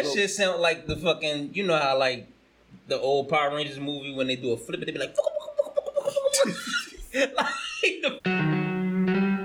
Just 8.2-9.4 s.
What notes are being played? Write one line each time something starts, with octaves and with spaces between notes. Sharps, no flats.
F#3
D#3
F#3
F#3
G3